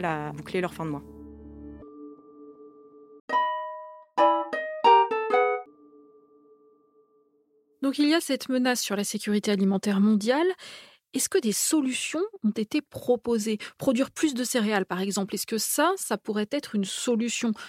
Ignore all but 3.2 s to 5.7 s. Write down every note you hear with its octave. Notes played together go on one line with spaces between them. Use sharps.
D#5 B5
E4 D5 G#5 B5
D#5
G4 A#4 A#5
A4
G#4 B4 F#5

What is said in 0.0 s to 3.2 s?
à boucler leur fin de mois.